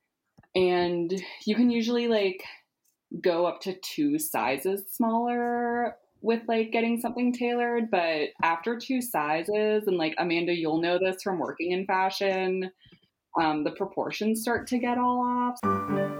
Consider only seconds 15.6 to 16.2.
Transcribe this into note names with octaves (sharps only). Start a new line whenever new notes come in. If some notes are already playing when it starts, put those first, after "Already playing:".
G2 D6
D3 G3
D5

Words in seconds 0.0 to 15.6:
and you can usually like go up to two sizes smaller with like getting something tailored, but after two sizes, and like Amanda, you'll know this from working in fashion, um, the proportions start to get all off.